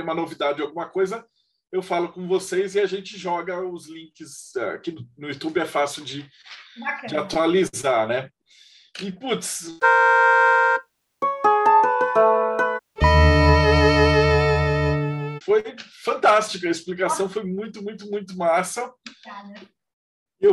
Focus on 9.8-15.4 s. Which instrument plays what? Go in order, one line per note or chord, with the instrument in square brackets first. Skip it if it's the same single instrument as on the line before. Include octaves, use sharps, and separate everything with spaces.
[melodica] A#4 C5
[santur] C#5
G#4
A5
B4
B4
A3
B4
[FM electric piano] D#2 B5 [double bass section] D3 [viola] A4 [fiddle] D#5